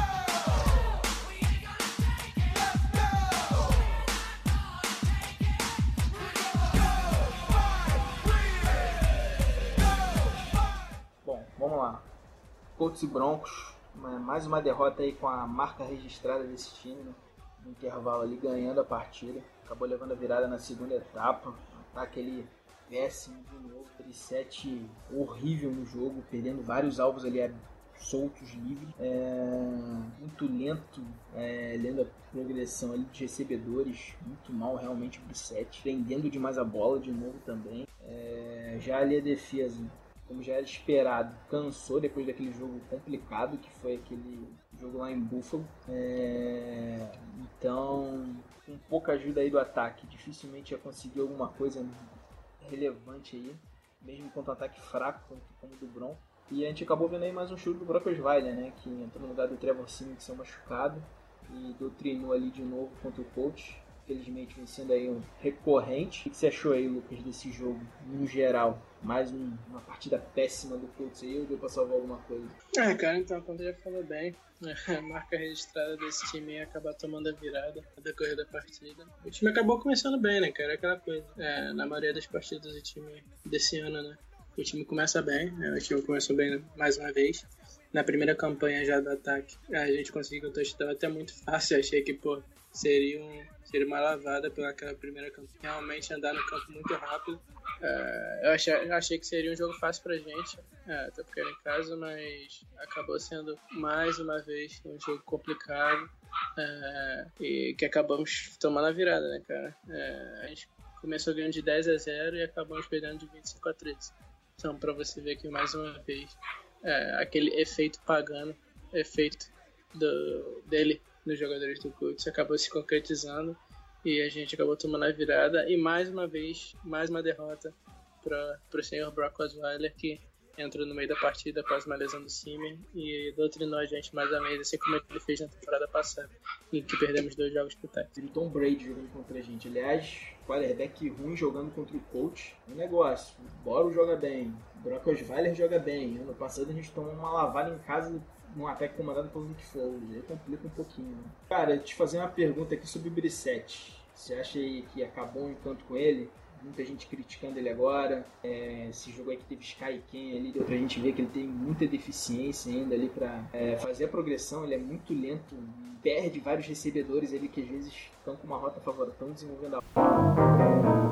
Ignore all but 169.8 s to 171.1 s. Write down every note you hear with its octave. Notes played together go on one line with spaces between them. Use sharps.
A#3 C4 D4 E4 F#4
G1 E4
D#2 A#2 D#3 G4 A#4 C5
C3 F#3 B3 D#5
A#2 A3 D#4 E4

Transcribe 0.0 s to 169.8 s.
vamos lá. Colts e Broncos, mais uma derrota aí com a marca registrada desse time, né? No intervalo ali ganhando a partida. Acabou levando a virada na segunda etapa. Ataque ali péssimo de novo. 3-7 horrível no jogo, perdendo vários alvos ali é, soltos, livres. É, muito lento, é, lendo a progressão ali de recebedores. Muito mal realmente pro 7. Prendendo demais a bola de novo também. É, já ali a defesa como já era esperado, cansou depois daquele jogo complicado que foi aquele jogo lá em Buffalo. É, Então, com pouca ajuda aí do ataque, dificilmente ia conseguir alguma coisa relevante aí, mesmo contra um ataque fraco como, o do Bron. E a gente acabou vendo aí mais um show do Brock Osweiler, né, que entrou no lugar do Trevor Simmons, que saiu machucado, e doutrinou ali de novo contra o coach. Felizmente vencendo aí um recorrente. O que você achou aí, Lucas, desse jogo, no geral? Mais um- uma partida péssima do Colts aí ou deu pra salvar alguma coisa? Ah, cara, então, como já falou bem, a marca registrada desse time acabar tomando a virada no decorrer da partida. O time acabou começando bem, né, cara? Aquela coisa. É, na maioria das partidas do time desse ano, né? O time começa bem, né? o time começou bem mais uma vez. Na primeira campanha já do ataque, a gente conseguiu um touchdown até muito fácil. Achei que, pô, seria, um, seria uma lavada pelaquela primeira campanha. Realmente andar no campo muito rápido. É, eu, achei, eu achei que seria um jogo fácil pra gente, é, até porque era em casa, mas acabou sendo mais uma vez um jogo complicado é, e que acabamos tomando a virada, né, cara? É, a gente começou ganhando de 10 a 0 e acabamos perdendo de 25 a 13. Então, pra você ver que mais uma vez é, aquele efeito pagano, efeito do, dele nos jogadores do Colts acabou se concretizando e a gente acabou tomando a virada e mais uma vez, mais uma derrota para o senhor Brock Osweiler que entrou no meio da partida após uma lesão do Simeon e doutrinou a gente mais uma vez, assim como ele fez na temporada passada, em que perdemos dois jogos pro. E o Tom Brady jogando contra a gente. Aliás, quarterback ruim jogando contra o coach. Um negócio. Boro joga bem. O Brock Osweiler joga bem. Ano passado a gente tomou uma lavada em casa num ataque comandado pelo Nick Foles. Aí complica um pouquinho. Né? Cara, te fazer uma pergunta aqui sobre o Brissette. Você acha aí que acabou o encanto com ele? Muita gente criticando ele agora. É, esse jogo aí que teve Sky Ken ali, deu pra gente ver que ele tem muita deficiência ainda ali pra é, fazer a progressão. Ele é muito lento, perde vários recebedores ali que às vezes estão com uma rota favorável, estão desenvolvendo a